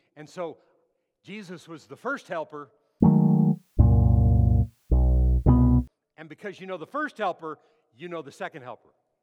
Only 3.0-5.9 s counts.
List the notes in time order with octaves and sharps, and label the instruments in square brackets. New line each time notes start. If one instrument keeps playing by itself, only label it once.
[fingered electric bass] D#3 F#3 G#3 A3
C2 F#2 A#2
B1
C2 B2 E3 B3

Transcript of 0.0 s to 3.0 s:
And so Jesus was the first helper.